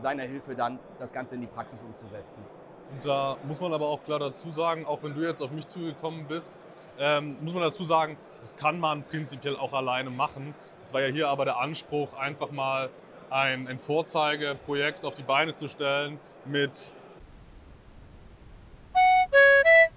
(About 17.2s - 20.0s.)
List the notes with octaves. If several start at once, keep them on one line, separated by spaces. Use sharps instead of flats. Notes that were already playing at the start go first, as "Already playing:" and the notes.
F#5
C#5
E5